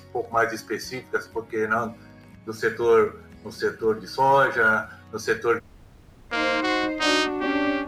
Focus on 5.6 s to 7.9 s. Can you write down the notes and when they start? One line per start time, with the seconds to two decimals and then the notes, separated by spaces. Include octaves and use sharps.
6.32 A#3 D#4 C5
6.63 F#4
7.00 D4 D#4 F#4
7.41 C#4 D4 G4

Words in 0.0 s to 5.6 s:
um pouco mais específicas, porque não do setor no setor de soja, no setor